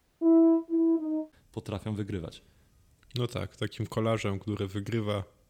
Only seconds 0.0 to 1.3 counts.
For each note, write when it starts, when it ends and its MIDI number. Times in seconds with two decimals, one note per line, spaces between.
0.21 0.56 64
0.69 0.96 64
0.98 1.20 63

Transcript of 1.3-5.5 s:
potrafią wygrywać. No tak, takim kolarzem, który wygrywa,